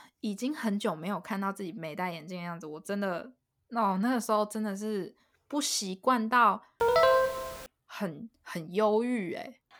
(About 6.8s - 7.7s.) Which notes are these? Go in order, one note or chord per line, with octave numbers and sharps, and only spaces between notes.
A#4
B4
E5
C5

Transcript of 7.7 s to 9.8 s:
很很忧郁哎，